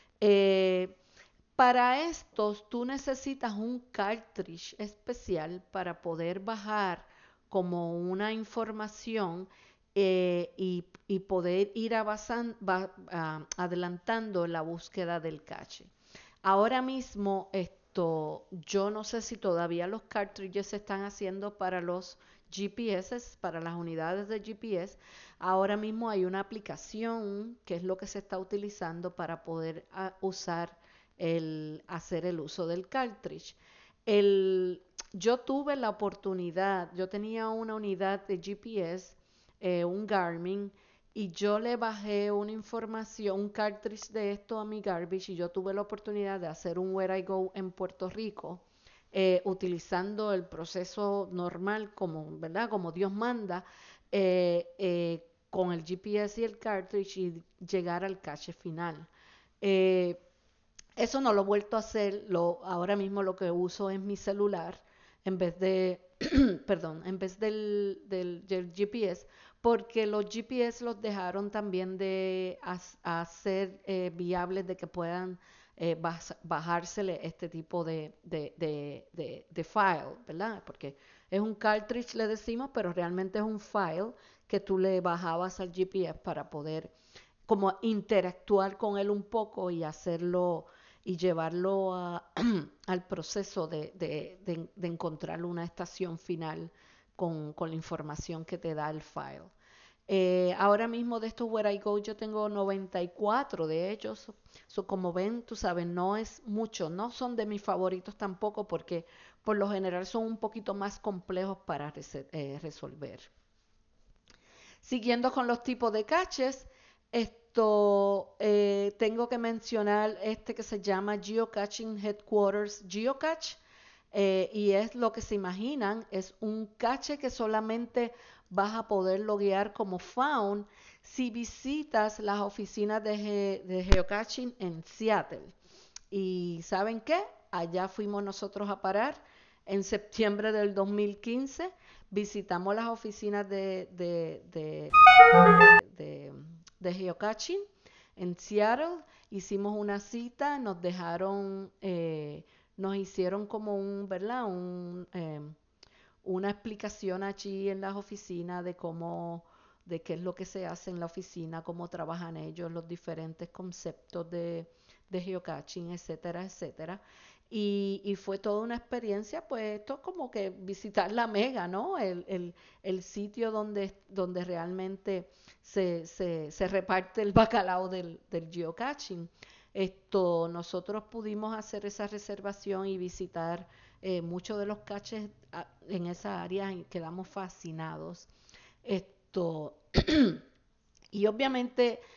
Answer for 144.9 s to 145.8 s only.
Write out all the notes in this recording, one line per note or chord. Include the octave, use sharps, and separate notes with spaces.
D#6
F#5
A#4
F3
G#4
A5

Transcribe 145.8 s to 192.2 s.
geocaching en Seattle. Hicimos una cita, nos dejaron, eh, nos hicieron como un, ¿verdad? Un, eh, una explicación allí en las oficinas de cómo de qué es lo que se hace en la oficina, cómo trabajan ellos, los diferentes conceptos de, de geocaching, etcétera, etcétera. Y, fue toda una experiencia, pues esto es como que visitar la mega, ¿no? El, el, sitio donde, donde realmente se, se, se, reparte el bacalao del, del geocaching. Esto, nosotros pudimos hacer esa reservación y visitar eh, muchos de los caches ah, en esa área y quedamos fascinados. Esto, y obviamente